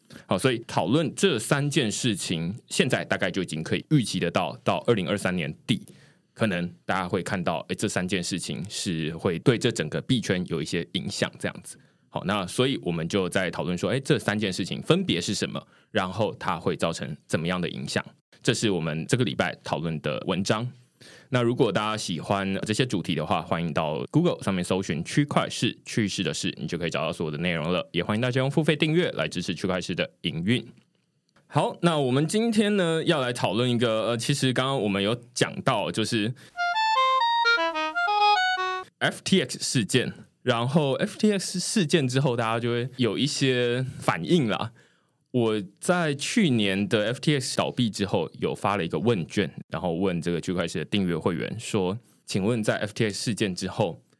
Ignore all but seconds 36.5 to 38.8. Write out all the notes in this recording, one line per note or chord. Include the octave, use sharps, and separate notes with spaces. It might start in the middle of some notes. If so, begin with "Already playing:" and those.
F5
A5
C5
A#5
A#4
E4
D#4
F5
G#4
G#4
F#5
F#4